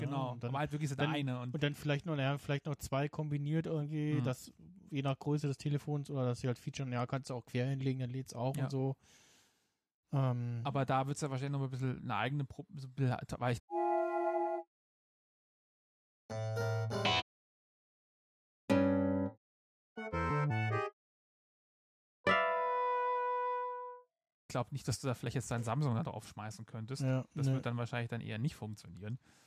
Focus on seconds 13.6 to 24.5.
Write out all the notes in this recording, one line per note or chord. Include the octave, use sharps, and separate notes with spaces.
F4 E5 G#5
A2
A2 A#4
A2 G3 G#3
F2 E4 F#5
G2 C#4
A3 F#5
E2 A4 A#4 C5
D3
A2 F#5 A5
G4 G#4 D#5
B4 D5 E5 F5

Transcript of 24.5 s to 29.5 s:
glaube nicht, dass du da vielleicht jetzt dein Samsung da drauf schmeißen könntest. ja, Das ne, wird dann wahrscheinlich dann eher nicht funktionieren.